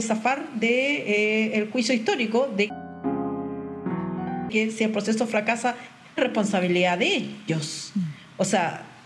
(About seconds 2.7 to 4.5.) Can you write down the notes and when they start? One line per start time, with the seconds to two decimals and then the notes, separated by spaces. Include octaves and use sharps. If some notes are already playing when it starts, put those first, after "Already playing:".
Already playing: F2 C#3 F3 G#3 D5 F5 F#5
3.04 F2 C#3 F3 G#3
3.86 E2 B2 F#3
4.18 F#5
4.27 G5